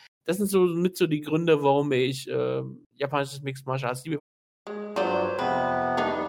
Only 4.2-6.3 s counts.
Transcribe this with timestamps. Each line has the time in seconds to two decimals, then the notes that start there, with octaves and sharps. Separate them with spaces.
4.67 G#3
4.96 G2 F#3 F4 C5 D5
5.39 F2 C3 B3 C4 B4
5.97 G3 D4 D#4